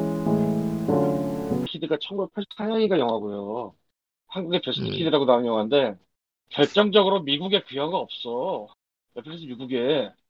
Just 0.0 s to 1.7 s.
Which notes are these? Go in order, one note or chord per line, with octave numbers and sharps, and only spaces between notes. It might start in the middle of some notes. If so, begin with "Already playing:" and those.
Already playing: E3 G#3 C#4
A2 E3 G#3
D3 F#3 A3 C#4 F4
C#3 F#3 B3